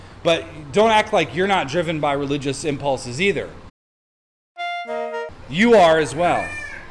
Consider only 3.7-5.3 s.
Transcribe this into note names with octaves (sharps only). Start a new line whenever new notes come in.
F5
A#3 D#5
A#4